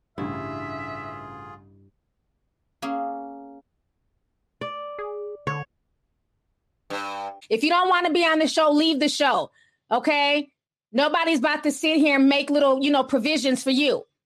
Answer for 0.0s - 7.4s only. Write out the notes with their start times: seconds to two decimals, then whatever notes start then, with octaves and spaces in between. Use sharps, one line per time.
0.18 A1 G2 C#3 E4 F4 G#4 E5
2.82 A#3 C#4 G#4
4.61 D5
4.99 G#4
5.47 D3 C#5
6.90 G2